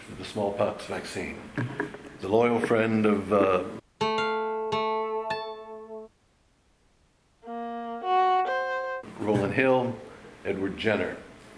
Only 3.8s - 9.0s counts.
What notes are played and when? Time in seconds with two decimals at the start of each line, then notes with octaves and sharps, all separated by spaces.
4.01 A3
4.18 F5
4.72 A3
5.30 A5
7.45 A#3
8.04 F#4
8.48 C5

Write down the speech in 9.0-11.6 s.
Rowland Hill, Edward Jenner.